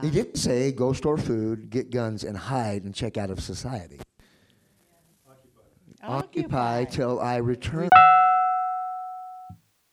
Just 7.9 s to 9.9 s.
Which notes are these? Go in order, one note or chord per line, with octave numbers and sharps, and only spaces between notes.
F#5 E6